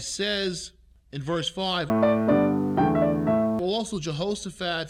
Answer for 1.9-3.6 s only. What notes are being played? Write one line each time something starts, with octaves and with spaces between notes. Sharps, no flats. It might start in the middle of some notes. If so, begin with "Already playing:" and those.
Already playing: A2 A3
D5
G2 D3 B3 D5
E2 D3 A3 G5
E5
D5
A2 A3 E5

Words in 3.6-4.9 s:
Also Jehoshaphat